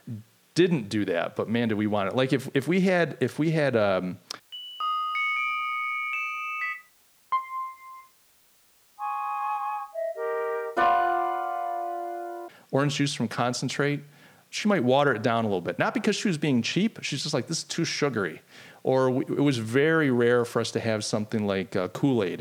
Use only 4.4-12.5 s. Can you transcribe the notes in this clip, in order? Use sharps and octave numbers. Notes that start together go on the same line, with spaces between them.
F#7
D#6
C#7
D7
E7
B6
C6
G#5 C6 C#6 D#6
D#5 E5
G4 A#4 D#5
F4 B4 D5 F#5